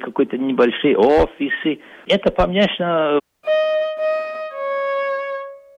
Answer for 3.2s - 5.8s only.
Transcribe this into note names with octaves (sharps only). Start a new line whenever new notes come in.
D#5
D#5
C#5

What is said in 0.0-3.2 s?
какие-то небольшие офисы. Это, конечно,